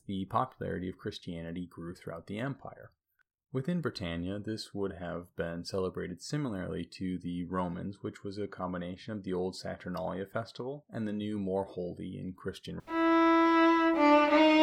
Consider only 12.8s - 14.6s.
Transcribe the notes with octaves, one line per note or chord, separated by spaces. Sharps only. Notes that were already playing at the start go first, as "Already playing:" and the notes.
E4
D4
D#4